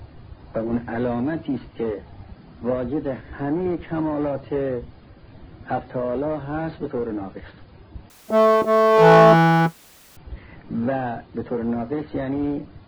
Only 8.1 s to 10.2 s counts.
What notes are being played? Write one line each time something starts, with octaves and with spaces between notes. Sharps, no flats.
A3
A3
E3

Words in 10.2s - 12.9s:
و به طور ناقص یعنی